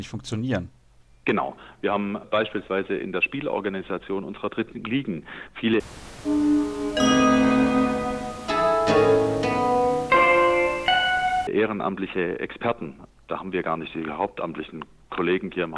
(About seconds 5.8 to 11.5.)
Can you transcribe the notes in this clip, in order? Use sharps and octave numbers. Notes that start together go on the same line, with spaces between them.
G#3 D4
D2 B3 C4 D#4 D#5 D#6
E4 G#4 A4
A2 D#3 C#4 G#4
B3
D4 F4 C5
F#5